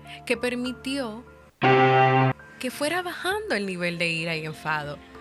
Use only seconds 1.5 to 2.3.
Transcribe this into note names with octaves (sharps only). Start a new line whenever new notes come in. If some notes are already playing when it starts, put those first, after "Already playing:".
C3 G4